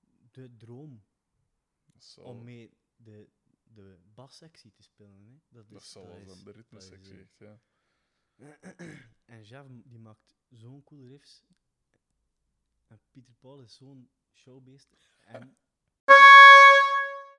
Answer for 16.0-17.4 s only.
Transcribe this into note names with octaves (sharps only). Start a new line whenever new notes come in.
C#5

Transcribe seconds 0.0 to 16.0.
de droom Dat om mee de, de bassectie te spelen. Hè. Dat, dat is, zal wel zijn, de ritmesectie echt, ja. En Jeff die maakt zo'n coole riffs. En Pieter Paul is zo'n showbeest. En